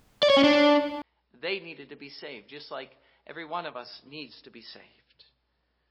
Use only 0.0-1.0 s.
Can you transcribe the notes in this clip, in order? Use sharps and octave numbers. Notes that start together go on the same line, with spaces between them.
D5
C#5
C#4
D4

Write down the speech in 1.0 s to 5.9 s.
They needed to be saved, just like every one of us needs to be saved.